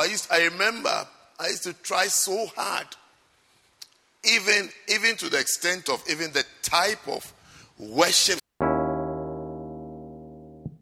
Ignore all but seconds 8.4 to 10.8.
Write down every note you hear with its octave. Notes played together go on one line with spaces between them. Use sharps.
D#2 C#4 E4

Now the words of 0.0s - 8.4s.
I used. I remember I used to try so hard, even even to the extent of even the type of worship